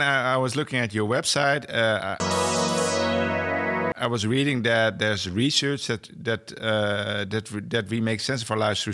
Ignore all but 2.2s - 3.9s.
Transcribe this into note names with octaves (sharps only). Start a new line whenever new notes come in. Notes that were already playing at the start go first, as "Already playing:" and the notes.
Already playing: F#2 E3 A#3 B4 C#5 D#5 E5
B4 D#5
C#5 E5
D#5
C#5 E5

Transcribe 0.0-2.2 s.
I, I, was looking at your website, uh,